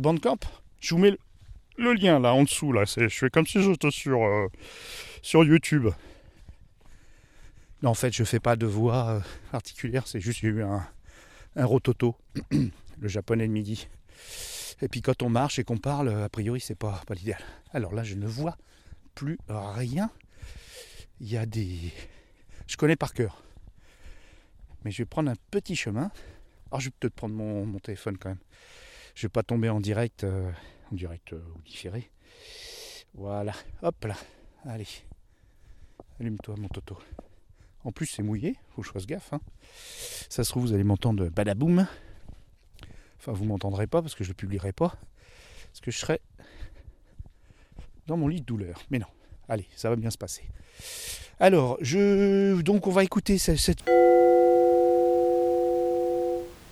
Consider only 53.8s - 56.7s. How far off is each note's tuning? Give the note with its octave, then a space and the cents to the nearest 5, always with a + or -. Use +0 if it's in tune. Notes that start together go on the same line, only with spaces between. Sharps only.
F4 +0 B4 +20 F#5 +0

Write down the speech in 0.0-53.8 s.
Bandcamp. Je vous mets le, le lien là en dessous là, je fais comme si j'étais sur, euh, sur YouTube. En fait, je fais pas de voix euh, particulière, c'est juste eu un, un rototo, le japonais de midi. Et puis quand on marche et qu'on parle, a priori, c'est pas, pas l'idéal. Alors là, je ne vois plus rien. Il y a des. Je connais par cœur. Mais je vais prendre un petit chemin. Alors je vais peut-être prendre mon, mon téléphone quand même. Je vais pas tomber en direct, euh, en direct euh, ou différé. Voilà, hop là. Allez, allume-toi mon toto. En plus c'est mouillé, faut que je fasse gaffe. hein. Ça se trouve vous allez m'entendre badaboum. Enfin vous m'entendrez pas parce que je le publierai pas. Parce que je serai dans mon lit de douleur. Mais non, allez, ça va bien se passer. Alors, je donc on va écouter ce- cette